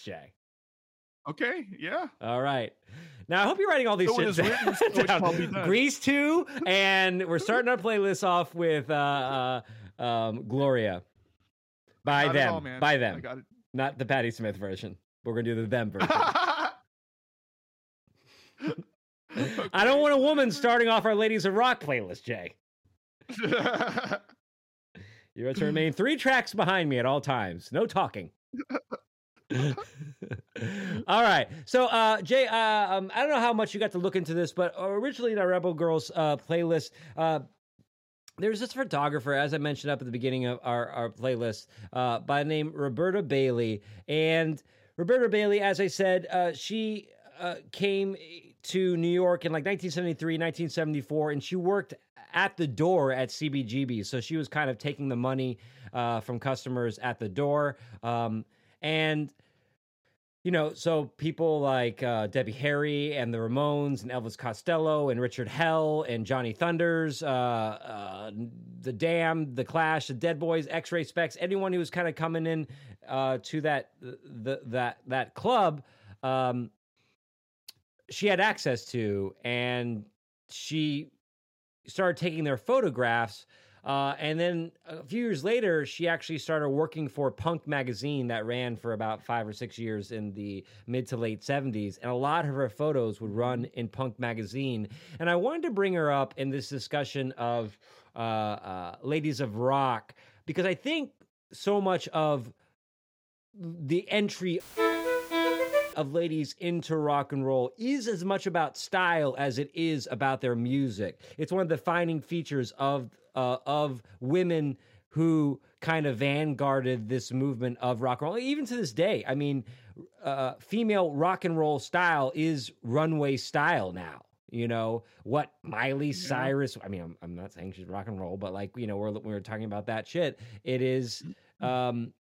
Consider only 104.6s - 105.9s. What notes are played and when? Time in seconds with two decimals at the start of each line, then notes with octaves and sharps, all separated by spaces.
104.77 E4 A4
105.04 B4
105.31 E4
105.44 B4
105.58 C5
105.72 D5